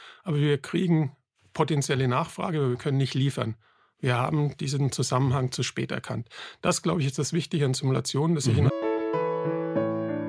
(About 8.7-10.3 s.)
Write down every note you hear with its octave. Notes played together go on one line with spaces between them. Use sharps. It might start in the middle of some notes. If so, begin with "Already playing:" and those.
Already playing: E4 C#5
E4 A4
A4
E3 B4
E3
A2 C#5
D4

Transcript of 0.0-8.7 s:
aber wir kriegen potenzielle Nachfrage, aber wir können nicht liefern. Wir haben diesen Zusammenhang zu spät erkannt. Das, glaube ich, ist das Wichtige an Simulationen, dass ich in mhm.